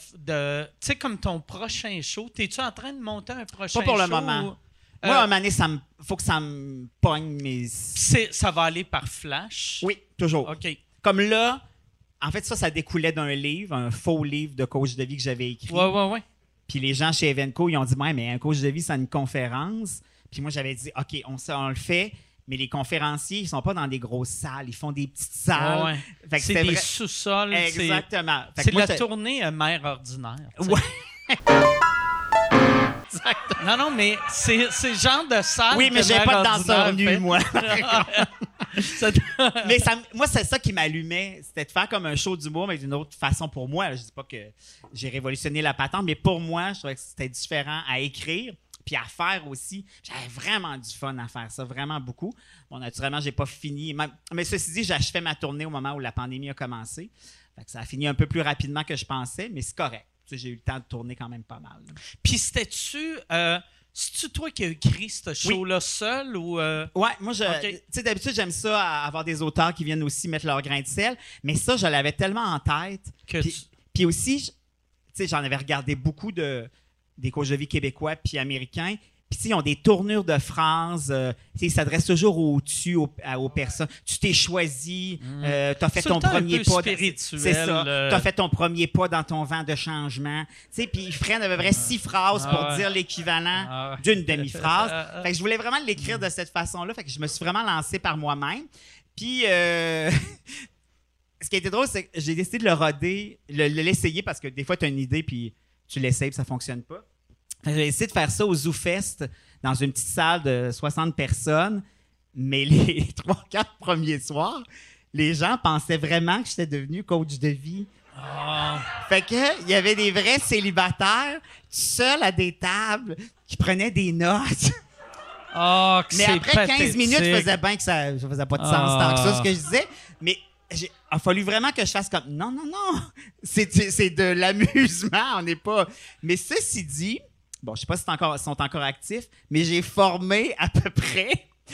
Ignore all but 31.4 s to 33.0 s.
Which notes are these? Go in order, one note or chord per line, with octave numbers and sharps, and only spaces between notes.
D#2 C#3 A#4 D5 A#5
D5 C6
B5 E6 F6 G#6
E5 A5
G#1 A#2 C#3 C4